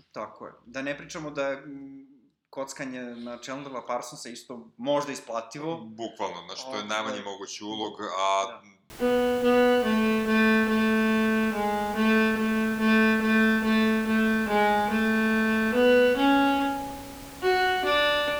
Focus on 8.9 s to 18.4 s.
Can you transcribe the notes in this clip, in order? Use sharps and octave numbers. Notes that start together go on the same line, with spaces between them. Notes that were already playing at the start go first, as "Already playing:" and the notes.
B3
B3
A3
A3
A3
G#3
A3
A3
A3
A3
A3
A3
G#3
A3
B3
C#4
F#4
D4